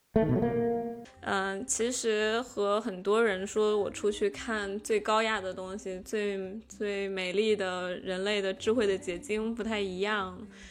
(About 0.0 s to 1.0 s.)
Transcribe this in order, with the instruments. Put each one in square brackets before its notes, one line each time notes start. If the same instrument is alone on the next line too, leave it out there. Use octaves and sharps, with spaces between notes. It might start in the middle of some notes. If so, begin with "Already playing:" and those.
[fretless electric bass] A3
D#3
B2
F#3
A#3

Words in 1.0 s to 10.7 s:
嗯，其实和很多人说我出去看最高雅的东西、最最美丽的人类的智慧的结晶不太一样。